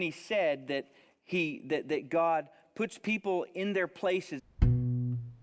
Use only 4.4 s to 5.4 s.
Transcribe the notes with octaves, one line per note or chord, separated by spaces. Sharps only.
B2